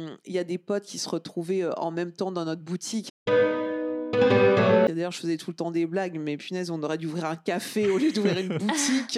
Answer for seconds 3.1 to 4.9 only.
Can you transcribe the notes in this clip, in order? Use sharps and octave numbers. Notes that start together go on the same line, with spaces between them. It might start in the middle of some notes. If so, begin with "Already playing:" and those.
B3 D#4
B3
C4
G3 B3
F#3 A3